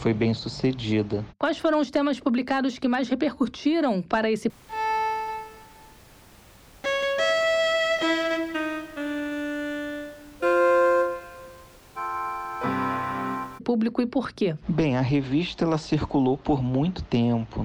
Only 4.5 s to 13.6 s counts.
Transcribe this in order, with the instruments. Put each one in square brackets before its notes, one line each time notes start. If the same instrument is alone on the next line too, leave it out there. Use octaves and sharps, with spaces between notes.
[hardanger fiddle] A4
[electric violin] C#5
E5
E4 E5
[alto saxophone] D#4
D4
[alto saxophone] F4 [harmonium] C5
[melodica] F4 A4 G5
[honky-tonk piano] G2 C3 B4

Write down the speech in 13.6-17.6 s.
público e por quê? Bem, a revista ela circulou por muito tempo,